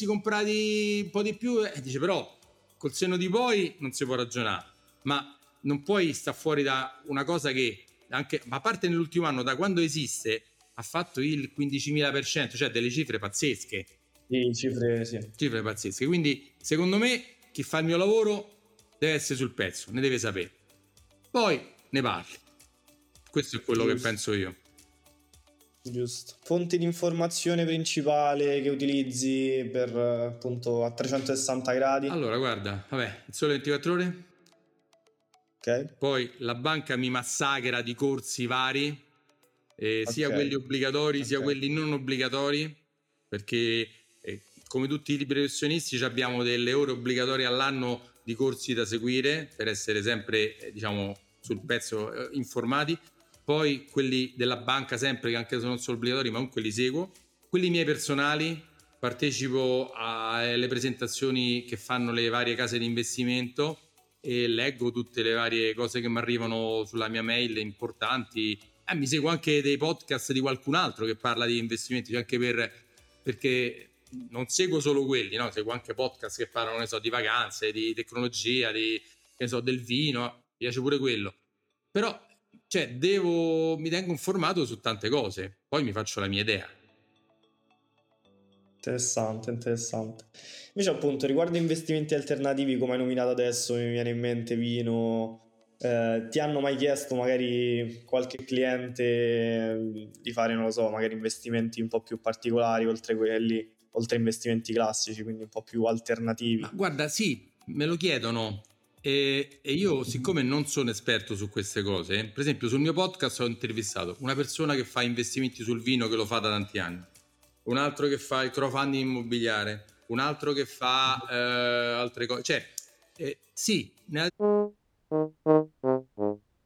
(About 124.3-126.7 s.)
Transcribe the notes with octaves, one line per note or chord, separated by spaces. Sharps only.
G#3
D#3
D#3
C3
G#2